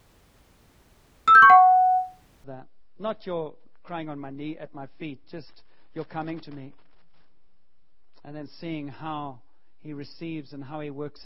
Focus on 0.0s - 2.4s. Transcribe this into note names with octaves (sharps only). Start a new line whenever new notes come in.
E6
G6
C#6
F#5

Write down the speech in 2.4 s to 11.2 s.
that. Not your crying on my knee at my feet, just you're coming to me. And then seeing how he receives and how he works